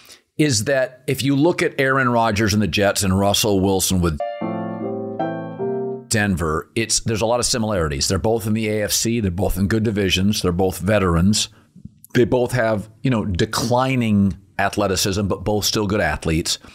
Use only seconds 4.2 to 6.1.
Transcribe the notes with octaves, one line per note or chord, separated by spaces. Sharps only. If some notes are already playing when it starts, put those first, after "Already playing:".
Already playing: D5 F5
A2 F3 A3 C4
A2 G3 C4
A2 E3 A3 C4 E5 G5
C3 G3 A#3